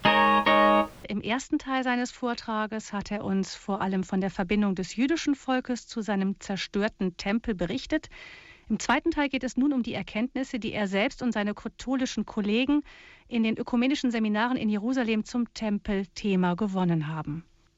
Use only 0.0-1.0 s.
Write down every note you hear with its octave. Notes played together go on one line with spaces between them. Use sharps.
G#3 D#4 A#4 C#5
G#3 D#4 A#4 C#5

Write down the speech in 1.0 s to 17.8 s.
Im ersten Teil seines Vortrages hat er uns vor allem von der Verbindung des jüdischen Volkes zu seinem zerstörten Tempel berichtet. Im zweiten Teil geht es nun um die Erkenntnisse, die er selbst und seine katholischen Kollegen in den ökumenischen Seminaren in Jerusalem zum Tempelthema gewonnen haben.